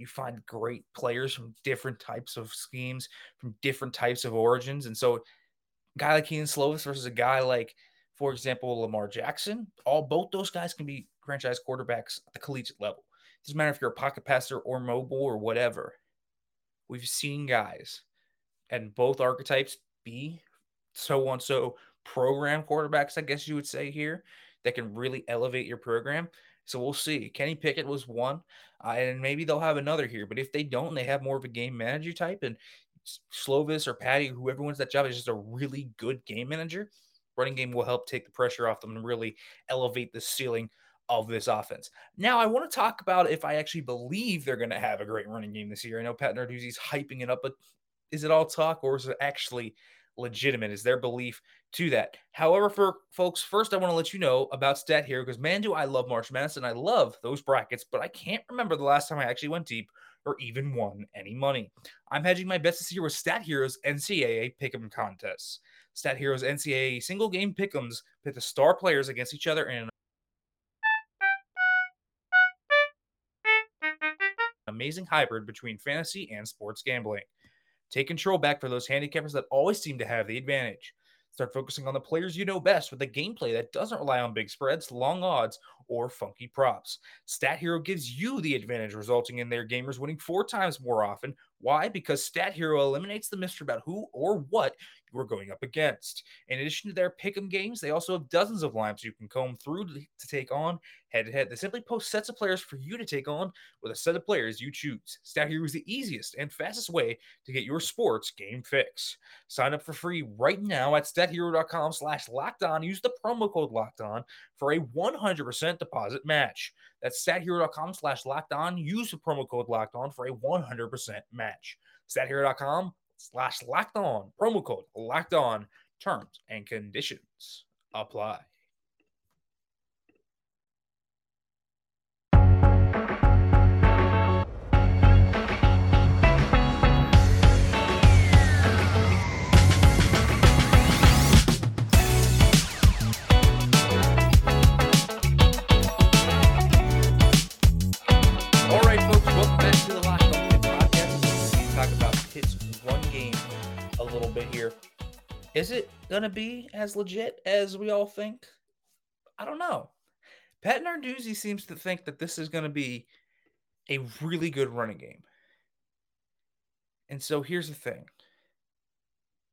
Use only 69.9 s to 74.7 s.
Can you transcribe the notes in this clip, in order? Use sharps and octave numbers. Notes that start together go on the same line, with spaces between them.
A5
G5
F#5
F#5
D5
A4
D#4
D#4
G4
A#4